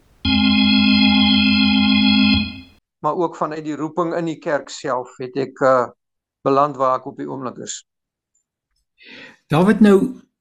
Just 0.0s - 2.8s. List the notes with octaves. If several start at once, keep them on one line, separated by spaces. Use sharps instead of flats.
F2 G#3 C4 G#5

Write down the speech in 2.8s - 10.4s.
maar ook vanuit die roeping in die kerk self het ek uh beland waar ek op die oomblik is. David nou